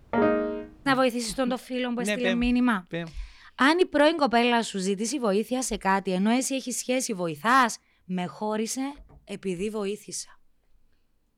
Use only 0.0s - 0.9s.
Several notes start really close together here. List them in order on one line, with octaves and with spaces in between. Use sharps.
A#3 G#3 D#4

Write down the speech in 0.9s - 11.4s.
να βοηθήσεις τον το φίλο που Ναι, έστειλε πέμ. μήνυμα; Πέμ. Αν η πρώην κοπέλα σου ζητήσει βοήθεια σε κάτι ενώ εσύ έχεις σχέση βοηθάς, με χώρισε επειδή βοήθησα.